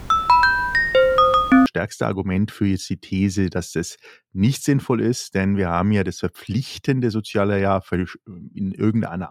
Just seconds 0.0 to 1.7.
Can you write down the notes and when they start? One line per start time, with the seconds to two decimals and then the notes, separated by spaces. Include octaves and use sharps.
0.10 E6
0.30 B5
0.43 G6
0.75 A#6
0.95 C5
1.18 D#6
1.34 D#6
1.52 C4